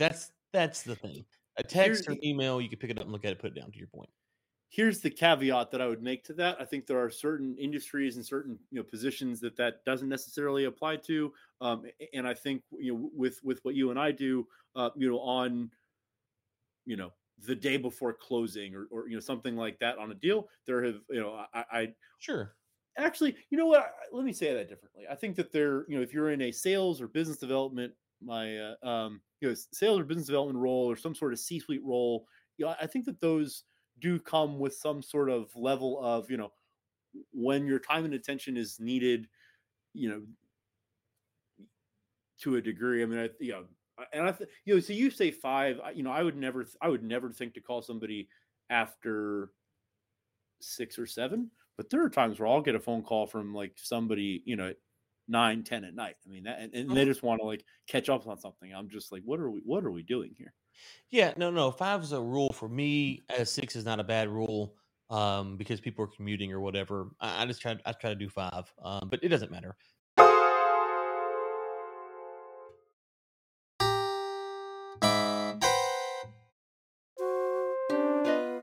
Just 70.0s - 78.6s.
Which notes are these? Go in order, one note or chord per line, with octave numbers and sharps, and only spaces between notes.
F#4 G#4 A4 C5 F5 D#6
G4 A#5
G#2 E5 B5 D6
B4 C5 F#5 G5 A#5
F#4 C5
C#4 D4 G4
B3 F4 B4 D#5